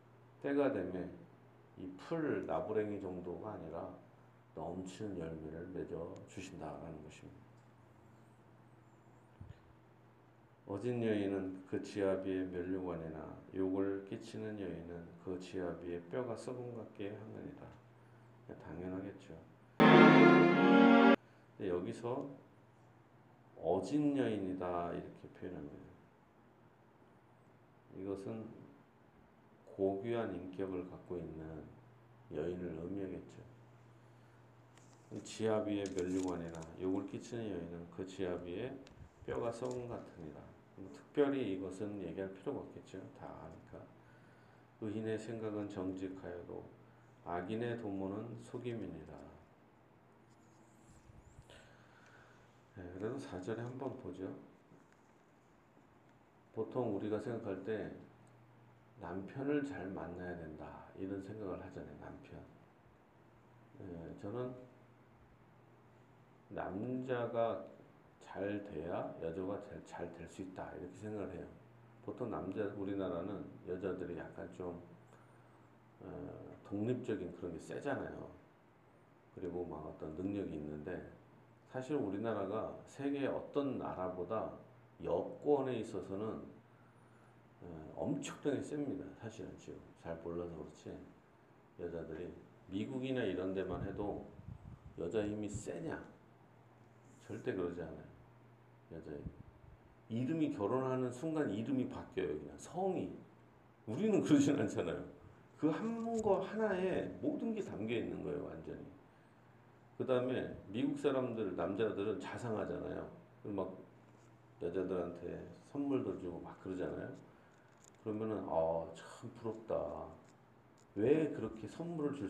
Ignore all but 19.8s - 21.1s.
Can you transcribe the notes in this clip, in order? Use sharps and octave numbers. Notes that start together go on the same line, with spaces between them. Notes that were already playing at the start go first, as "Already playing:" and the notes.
Already playing: D#3 F#3 A3 C4
F4
G3 A#3 C#4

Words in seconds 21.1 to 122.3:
근데 여기서 어진 여인이다 이렇게 표현합니다. 이것은 고귀한 인격을 갖고 있는 여인을 의미하겠죠. 지아비의 멸류관이나 욕을 끼치는 여인은 그 지아비의 뼈가 썩은 같으니라. 뭐 특별히 이것은 얘기할 필요가 없겠죠. 다 아니까. 의인의 생각은 정직하여도 악인의 도모는 속임이니라. 네, 그래도 4절에 한번 보죠. 보통 우리가 생각할 때 남편을 잘 만나야 된다 이런 생각을 하잖아요 남편 예, 저는 남자가 잘 돼야 여자가 잘될수 있다 이렇게 생각을 해요 보통 남자 우리나라는 여자들이 약간 좀 어, 독립적인 그런 게 세잖아요 그리고 막 어떤 능력이 있는데 사실 우리나라가 세계 어떤 나라보다 여권에 있어서는 어, 엄청나게 셉니다. 사실은 지금 잘 몰라서 그렇지 여자들이 미국이나 이런 데만 해도 여자 힘이 세냐? 절대 그러지 않아요. 여자 이름이 결혼하는 순간 이름이 바뀌어요. 그냥 성이 우리는 그러진 않잖아요. 그한거 하나에 모든 게 담겨 있는 거예요. 완전히. 그 다음에 미국 사람들 남자들은 자상하잖아요. 막 여자들한테 선물도 주고 막 그러잖아요. 그러면은 아, 참 부럽다. 왜 그렇게 선물을 줄